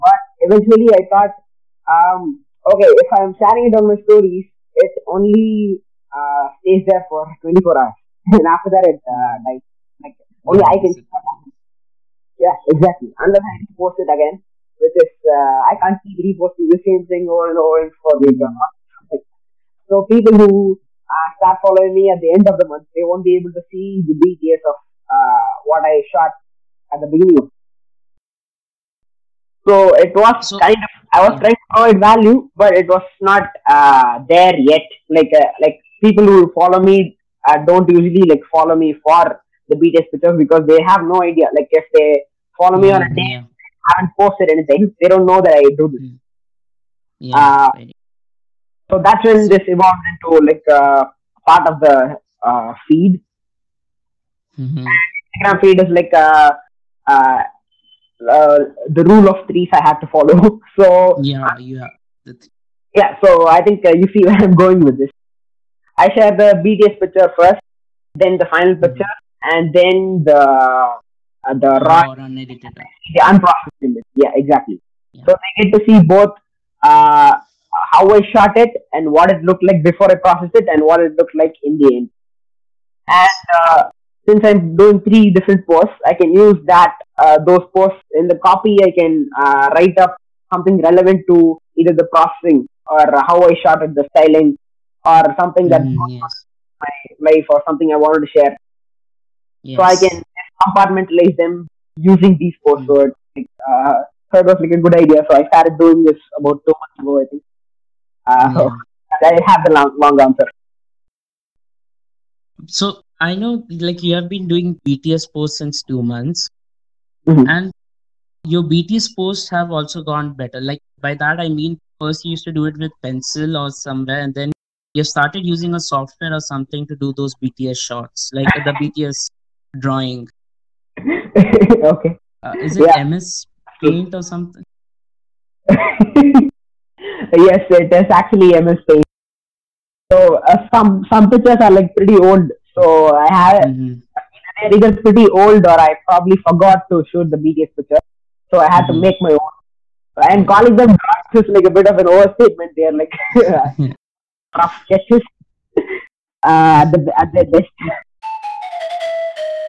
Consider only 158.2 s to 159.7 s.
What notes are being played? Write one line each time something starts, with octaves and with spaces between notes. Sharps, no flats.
A5
G#5
F#5
F5
E5
F5
E5
D#5